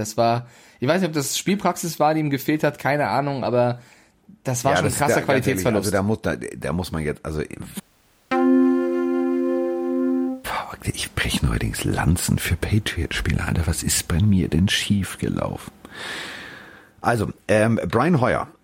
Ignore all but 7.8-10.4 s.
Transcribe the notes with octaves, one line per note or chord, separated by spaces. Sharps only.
C4 F4